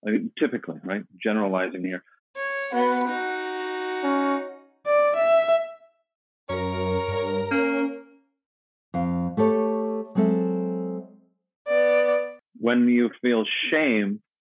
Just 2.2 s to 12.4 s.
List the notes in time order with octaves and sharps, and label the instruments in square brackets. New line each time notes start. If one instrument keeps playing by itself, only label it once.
[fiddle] C#5
[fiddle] B3 F#4 [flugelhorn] F#5
[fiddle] D#4 F#4
[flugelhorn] C#4
[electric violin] D5
E5
[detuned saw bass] F#2 [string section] A#4 [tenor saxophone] C#5
[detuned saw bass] G2
[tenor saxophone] A#3 [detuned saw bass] C#4
[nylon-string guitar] F2 F5
A3 G4 A4 C#5
F#3 G#3 C4 A4 E5
[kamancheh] B3 D5